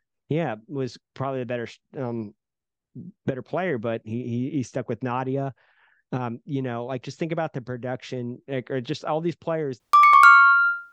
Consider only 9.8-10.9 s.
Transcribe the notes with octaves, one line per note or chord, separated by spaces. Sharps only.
D6
C#7
C#6
F6